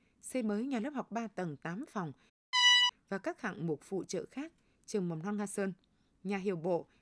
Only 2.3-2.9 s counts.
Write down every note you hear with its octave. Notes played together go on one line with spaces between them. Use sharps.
B5